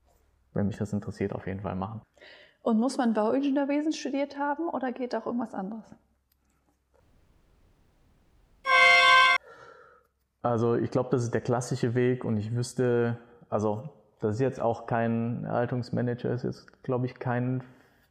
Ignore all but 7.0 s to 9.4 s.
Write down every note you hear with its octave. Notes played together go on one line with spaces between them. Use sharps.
C5 F5 C#6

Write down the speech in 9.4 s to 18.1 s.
Also ich glaube, das ist der klassische Weg und ich wüsste, also das ist jetzt auch kein Erhaltungsmanager, ist jetzt, glaube ich, kein